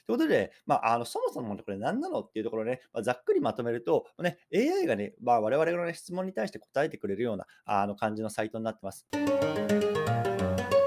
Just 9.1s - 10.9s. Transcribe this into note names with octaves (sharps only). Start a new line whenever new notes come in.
D4
C#4
D#3
G#3
G#3
G#4
D#3
A#2
G3
F#2
B3
C#5